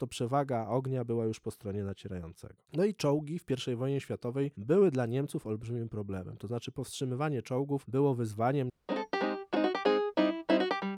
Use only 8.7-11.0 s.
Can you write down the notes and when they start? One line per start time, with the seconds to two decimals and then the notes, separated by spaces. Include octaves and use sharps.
8.89 G#3 C4 D#4
8.96 A4
9.13 G4
9.21 G#3 C4 D#4
9.53 G#3 C4 D#4 F#4
9.64 F#4
9.75 G4
9.85 G#3 C4 D#4 G#4
10.17 G3 C4 D#4 E4
10.49 G3 C4 D#4 E4
10.60 F#4
10.71 G4
10.82 G3